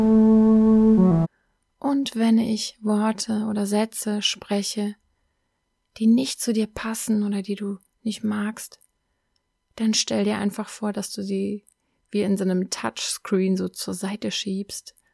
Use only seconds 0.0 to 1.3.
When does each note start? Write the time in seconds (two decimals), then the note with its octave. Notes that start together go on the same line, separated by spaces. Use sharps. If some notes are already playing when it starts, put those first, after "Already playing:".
Already playing: A3
0.97 F#3
1.11 E3